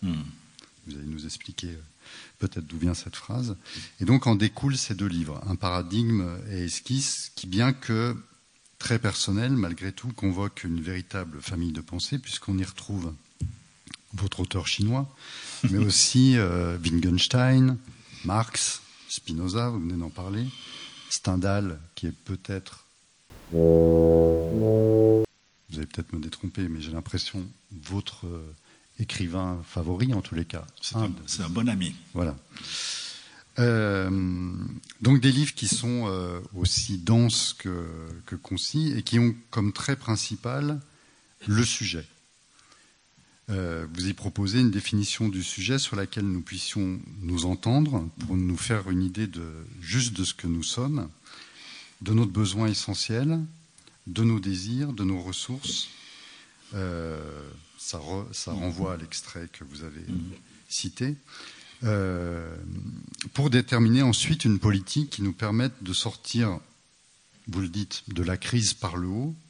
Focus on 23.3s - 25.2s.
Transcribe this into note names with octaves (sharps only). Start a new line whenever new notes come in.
E2
A2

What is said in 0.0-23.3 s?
Hmm. Vous allez nous expliquer euh, peut-être d'où vient cette phrase. Et donc en découlent ces deux livres, Un paradigme et Esquisse, qui bien que très personnel, malgré tout, convoque une véritable famille de pensée, puisqu'on y retrouve votre auteur chinois, mais aussi euh, Wittgenstein, Marx, Spinoza, vous venez d'en parler, Stendhal, qui est peut-être,